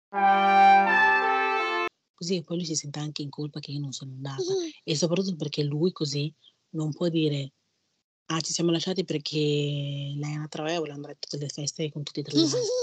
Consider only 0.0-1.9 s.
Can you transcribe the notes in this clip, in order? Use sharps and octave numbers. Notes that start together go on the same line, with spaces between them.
G3 F4 G5
C4 G4 A5
A4
F4